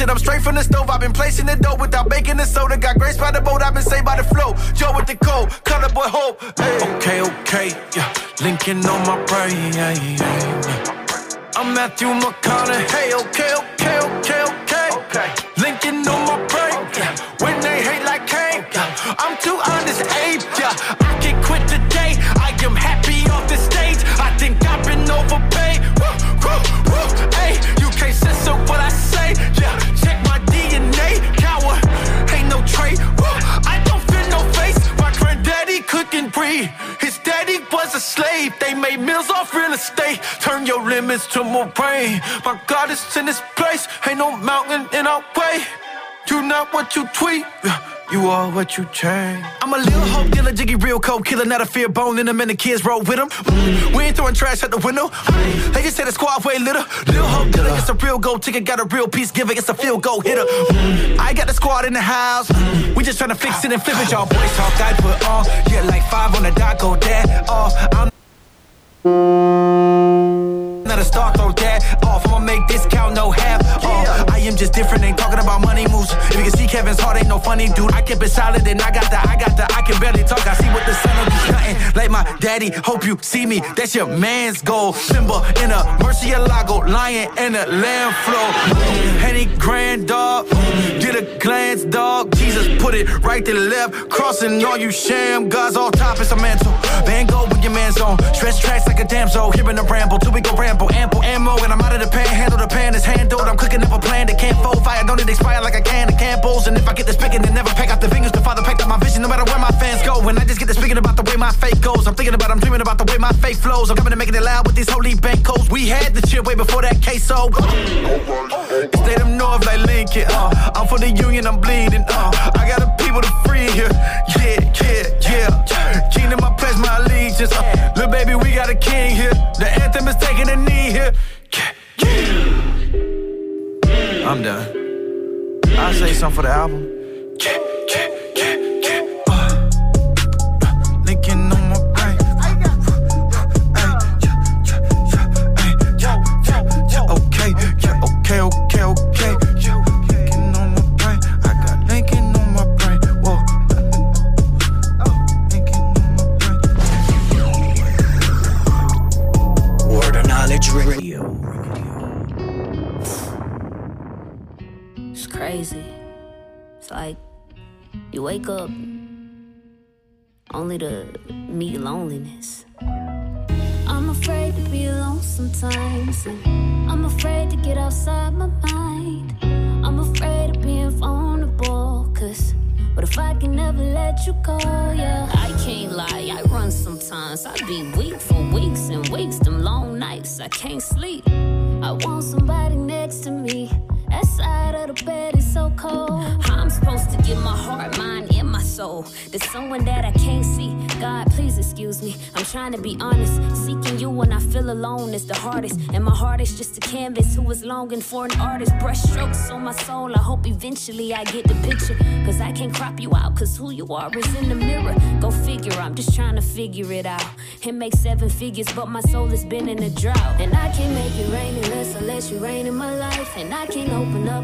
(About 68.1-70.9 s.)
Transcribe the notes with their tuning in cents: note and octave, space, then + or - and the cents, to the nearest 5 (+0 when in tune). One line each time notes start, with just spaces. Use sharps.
F3 +25